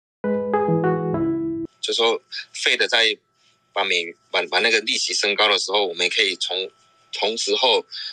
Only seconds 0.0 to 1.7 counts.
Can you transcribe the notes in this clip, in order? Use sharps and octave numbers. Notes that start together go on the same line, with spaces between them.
G#3 B4
G#4
E3
F#4
C#2 E4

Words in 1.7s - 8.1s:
就说，Fed 在 把美把把那个利息升高的时候，我们也可以从同时候